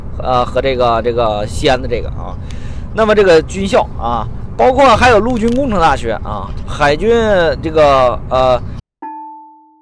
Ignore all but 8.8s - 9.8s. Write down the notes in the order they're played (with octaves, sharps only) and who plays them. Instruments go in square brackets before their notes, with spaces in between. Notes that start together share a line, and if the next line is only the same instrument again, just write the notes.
[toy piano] D#4 A5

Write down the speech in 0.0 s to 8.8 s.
呃和这个这个西安的这个啊，那么这个军校啊。包括还有陆军工程大学啊，海军这个呃